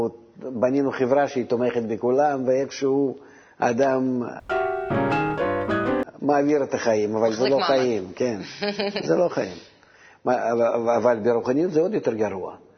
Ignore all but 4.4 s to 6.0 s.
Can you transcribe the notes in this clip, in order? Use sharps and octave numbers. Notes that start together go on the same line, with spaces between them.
F#4 G4 E5 F#5 F6
A#2 C#3 G3 G#3 A#3 C#4
D#1 D#3 G#4 G#5 F6 E7
G2 F4 B4 C#5
A2 G3 D#5 D#6 F#6 G#6
B3 C4 D4 G4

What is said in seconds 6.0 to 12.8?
מעביר את החיים, אבל זה לא מעמד. חיים, כן, זה לא חיים. אבל ברוחניות זה עוד יותר גרוע.